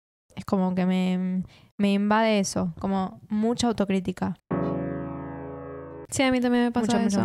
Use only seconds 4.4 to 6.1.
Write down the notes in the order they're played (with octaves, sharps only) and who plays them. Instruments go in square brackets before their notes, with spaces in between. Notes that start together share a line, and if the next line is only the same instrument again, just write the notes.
[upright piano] E2 C#3 F#3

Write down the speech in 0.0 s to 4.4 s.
es como que me, me invade eso, como mucha autocrítica.